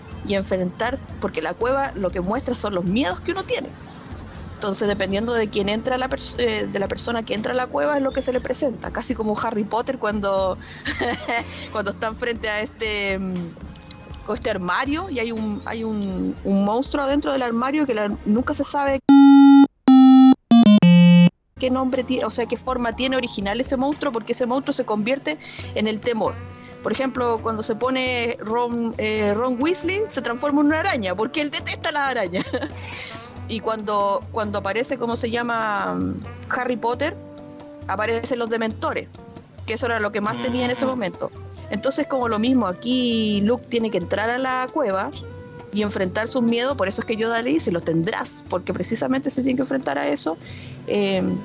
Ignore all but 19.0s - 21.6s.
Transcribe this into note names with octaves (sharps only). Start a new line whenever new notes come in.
C#4
C4
A#3
G#3
F3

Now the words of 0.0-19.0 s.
y enfrentar, porque la cueva lo que muestra son los miedos que uno tiene. Entonces, dependiendo de quién entra la eh, de la persona que entra a la cueva es lo que se le presenta, casi como Harry Potter cuando cuando están frente a este mm, este armario y hay un hay un, monstruo dentro del armario que nunca se sabe